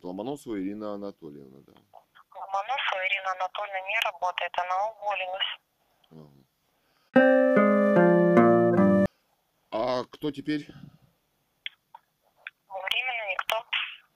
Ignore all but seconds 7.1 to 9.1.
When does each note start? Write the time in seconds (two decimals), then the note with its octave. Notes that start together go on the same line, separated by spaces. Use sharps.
7.16 C4 D5
7.56 G#3
7.96 F3
8.37 A#2
8.72 C5
8.77 G2 D5